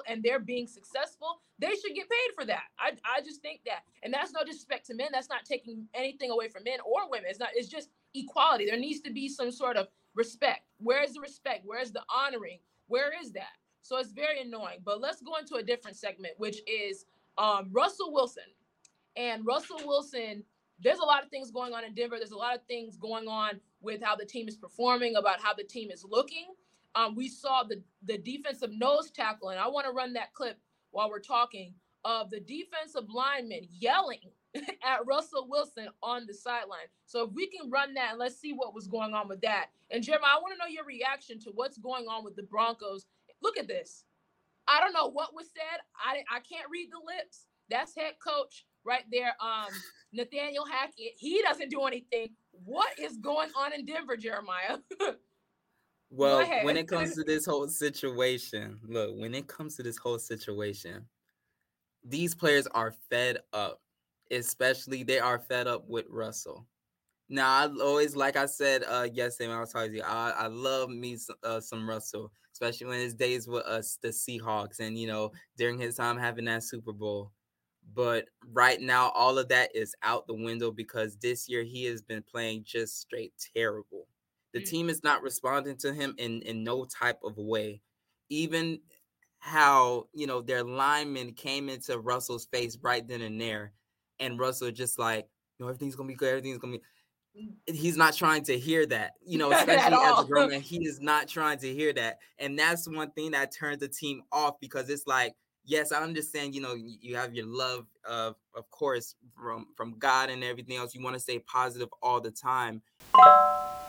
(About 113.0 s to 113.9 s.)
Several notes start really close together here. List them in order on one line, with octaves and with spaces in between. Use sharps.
C6 F#5 E6 D5